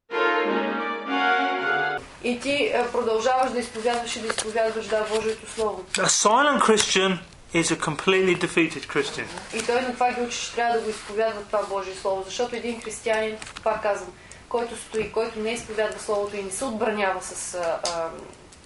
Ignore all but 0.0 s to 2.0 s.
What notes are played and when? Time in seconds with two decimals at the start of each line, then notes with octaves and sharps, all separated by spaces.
0.11 D#4 F4 A4 A#4 C#5
0.45 G#3 A#3 C#4 D#4
0.75 D5
1.07 C#4 F#4 A#4 F5 F#5
1.58 D3 G#4 F5 F#5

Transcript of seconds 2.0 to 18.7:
И ти е, продължаваш да изповядваш и да изповядваш да Божието Слово. A silent Christian is a completely defeated Christian. И той на това ги учи, че трябва да го изповядва това Божие Слово. Защото един християнин, пак казвам, който стои, който не изповядва Словото и не се отбранява с а,